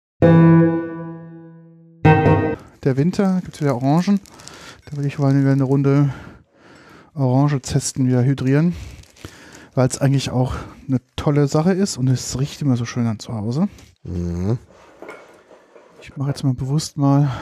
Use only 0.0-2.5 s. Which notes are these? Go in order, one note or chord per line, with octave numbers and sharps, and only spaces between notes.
E3
D#3
D#3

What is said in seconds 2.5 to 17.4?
der Winter. Gibt es wieder Orangen. Da will ich mal wieder eine Runde Orange testen, wieder hydrieren. Weil es eigentlich auch eine tolle Sache ist und es riecht immer so schön an zu Hause. Mhm. Ich mache jetzt mal bewusst mal